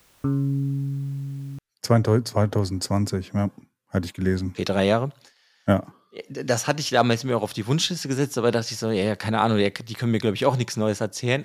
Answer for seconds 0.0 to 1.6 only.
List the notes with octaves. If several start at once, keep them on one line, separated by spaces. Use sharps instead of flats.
C#3